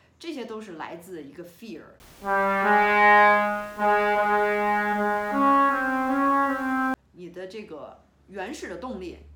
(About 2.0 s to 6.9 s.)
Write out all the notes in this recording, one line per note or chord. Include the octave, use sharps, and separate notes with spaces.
G3
G#3
G#3
G#3
G#3
C#4
C4
C#4
C4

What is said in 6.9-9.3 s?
你的这个原始的动力